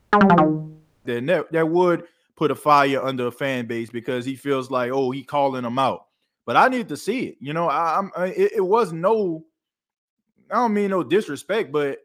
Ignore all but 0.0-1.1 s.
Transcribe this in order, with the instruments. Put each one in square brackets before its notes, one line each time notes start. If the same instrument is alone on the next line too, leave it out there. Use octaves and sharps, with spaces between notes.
[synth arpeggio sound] G#3
G3
F3
D#3